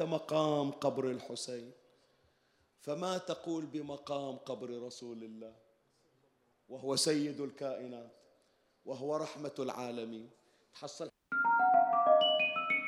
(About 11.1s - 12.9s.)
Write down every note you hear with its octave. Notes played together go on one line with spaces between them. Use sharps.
F6
A#5
F#5
F5
D6
D#5
F#7
D#7
E6
C#7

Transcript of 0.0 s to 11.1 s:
مقام قبر الحسين فما تقول بمقام قبر رسول الله؟ وهو سيد الكائنات وهو رحمة العالمين. تحصل